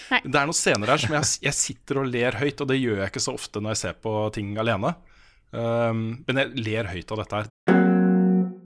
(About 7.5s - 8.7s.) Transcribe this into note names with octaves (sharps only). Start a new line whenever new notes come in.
F#3 A#3 C4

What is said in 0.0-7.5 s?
Nei. Det er noen scener her som jeg, jeg sitter og ler høyt, og det gjør jeg ikke så ofte når jeg ser på ting alene. Um, men jeg ler høyt av dette her.